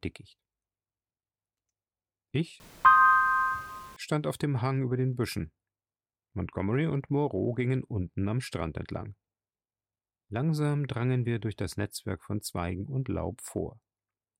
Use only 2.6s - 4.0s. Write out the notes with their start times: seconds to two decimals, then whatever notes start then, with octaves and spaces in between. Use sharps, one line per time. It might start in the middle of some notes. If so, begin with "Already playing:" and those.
2.85 C6 D#6 G6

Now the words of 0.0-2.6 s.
Dickicht. Ich